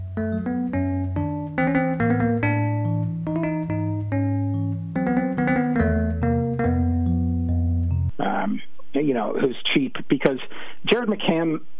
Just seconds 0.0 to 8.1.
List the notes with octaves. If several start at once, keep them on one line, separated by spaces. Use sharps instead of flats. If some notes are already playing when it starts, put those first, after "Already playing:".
Already playing: F#2
A3
F#3
B3
F#2 C#4
D#3 D4
E3 C4
C#4
C4
A2 A#3
B3
A#3
A2 D4
E3
E3 D#4
E4
D#4
G#2 D#4
G#2 C#4
E3
F#3 C4
B3
C4
D#3 B3
C4
B3
A#3
E2 A3
C3 A#3
A#3
F2 B3
F3
F2
C3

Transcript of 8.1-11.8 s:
Um, you know who's cheap because Jared McCann